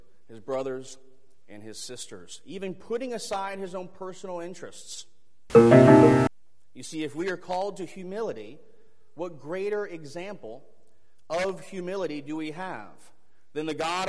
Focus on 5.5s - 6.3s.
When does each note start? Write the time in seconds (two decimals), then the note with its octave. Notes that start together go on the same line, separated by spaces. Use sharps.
5.55 A#2 A#4
5.71 C3 D#5
5.87 C3 D#4
6.03 A#4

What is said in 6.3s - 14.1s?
You see, if we are called to humility, what greater example of humility do we have than the God